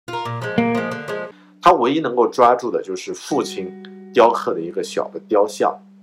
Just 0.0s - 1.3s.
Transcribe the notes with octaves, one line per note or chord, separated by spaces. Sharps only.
F4
A#4
A#2
F3 G#3
A#2 A#3
F3 G#3
D3
F3 G#3